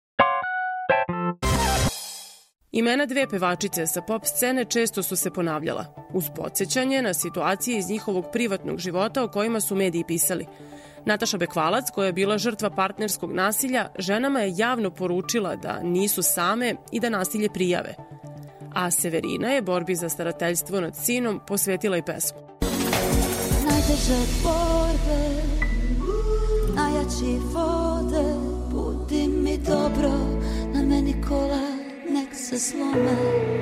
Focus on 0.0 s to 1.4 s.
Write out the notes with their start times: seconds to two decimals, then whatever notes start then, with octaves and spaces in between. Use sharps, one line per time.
0.20 C#5 F5 F#5 C6 D6
0.42 F#5 F#6
0.90 C5 C#5 E5 G5 A5
1.09 F3 A4